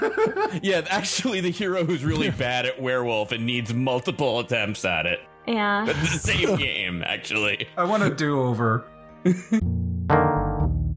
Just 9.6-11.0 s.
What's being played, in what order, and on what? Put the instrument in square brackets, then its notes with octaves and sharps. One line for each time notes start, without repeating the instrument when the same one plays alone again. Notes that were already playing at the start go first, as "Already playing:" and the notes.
[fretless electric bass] F2 A#2
[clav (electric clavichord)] D3 D#3 A#3
[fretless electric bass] G1
A#1 D#2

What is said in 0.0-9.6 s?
Yeah, actually, the hero who's really bad at werewolf and needs multiple attempts at it. Yeah. the same game, actually. I want a do over.